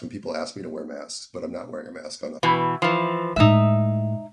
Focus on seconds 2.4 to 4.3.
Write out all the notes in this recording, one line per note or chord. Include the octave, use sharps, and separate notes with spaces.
B2 E3
E3 F3
A2 G#3 D#4 E5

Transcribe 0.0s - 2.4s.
when people ask me to wear masks, but I'm not wearing a mask on the